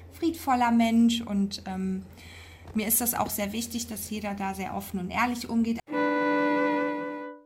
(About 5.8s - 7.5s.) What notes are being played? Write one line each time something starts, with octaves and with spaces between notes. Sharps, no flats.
D4 B4